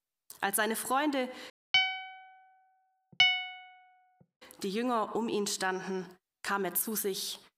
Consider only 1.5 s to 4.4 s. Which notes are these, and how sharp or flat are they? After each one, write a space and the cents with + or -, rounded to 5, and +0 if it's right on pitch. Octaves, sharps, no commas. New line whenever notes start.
F#5 +35
F#5 -5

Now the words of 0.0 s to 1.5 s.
Als seine Freunde,